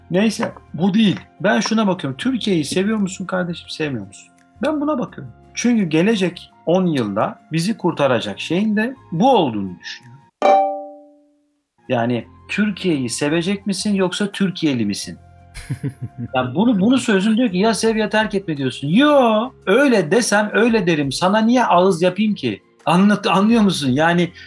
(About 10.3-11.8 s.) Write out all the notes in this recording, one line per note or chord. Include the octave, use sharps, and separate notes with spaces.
D4 G5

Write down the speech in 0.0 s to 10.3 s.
Neyse bu değil. Ben şuna bakıyorum. Türkiye'yi seviyor musun kardeşim, sevmiyor musun? Ben buna bakıyorum. Çünkü gelecek 10 yılda bizi kurtaracak şeyin de bu olduğunu düşünüyorum.